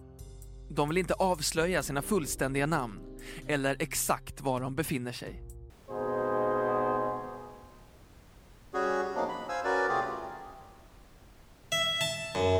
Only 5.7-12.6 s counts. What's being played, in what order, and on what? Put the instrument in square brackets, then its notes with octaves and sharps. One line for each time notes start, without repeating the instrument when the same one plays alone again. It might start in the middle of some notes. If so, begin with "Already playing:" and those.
[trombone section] G#1 B2 D#4 G#4 C5
[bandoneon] G3 C#4 F#4 G#4
F3 F#3 A#3 B3 D4 D#4
B5
C5 F5 G#5 E6
C#4 F#4 A#4 B4 D5
C3 A3 C4 F4 G4 G#4
[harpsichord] E5
A5
F#2